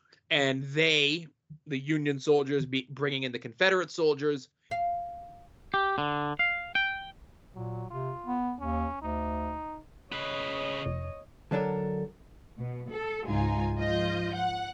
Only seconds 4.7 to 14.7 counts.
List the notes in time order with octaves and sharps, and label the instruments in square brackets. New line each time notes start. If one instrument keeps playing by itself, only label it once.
[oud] F5
[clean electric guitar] G4
D3
F5
G5
[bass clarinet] A#2 [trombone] F#3
[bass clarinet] C3 [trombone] F4
[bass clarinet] B3
[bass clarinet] D#2 [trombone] C#4
[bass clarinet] D2 [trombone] D#4
[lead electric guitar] C#3 B4 [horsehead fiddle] C#5 D#5
[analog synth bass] F1
[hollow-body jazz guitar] D3 F#3 D4 A4 A#4
[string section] B2
A4
C#2 G#2 D#4 F4 G#5
G#2 F3 F4 D#5 G6
F#5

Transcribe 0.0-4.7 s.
and they the Union soldiers be, bringing in the Confederate soldiers